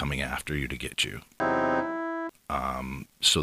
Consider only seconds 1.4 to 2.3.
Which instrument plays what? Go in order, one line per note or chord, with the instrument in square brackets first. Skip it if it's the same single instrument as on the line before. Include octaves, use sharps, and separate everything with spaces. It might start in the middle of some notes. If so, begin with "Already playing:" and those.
Already playing: [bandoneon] E2 C3 F#3 C4 D#4 E4